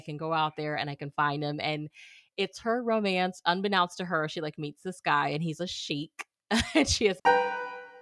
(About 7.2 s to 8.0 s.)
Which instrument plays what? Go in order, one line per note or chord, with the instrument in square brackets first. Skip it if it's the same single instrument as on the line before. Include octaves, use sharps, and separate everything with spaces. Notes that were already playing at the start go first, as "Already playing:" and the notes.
[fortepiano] B4 G5 A#5